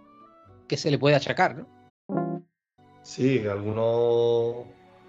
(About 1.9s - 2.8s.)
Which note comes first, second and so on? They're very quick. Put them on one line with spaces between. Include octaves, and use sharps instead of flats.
G3 C#4 E3 F4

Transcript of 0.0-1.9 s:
que se le puede achacar, ¿no?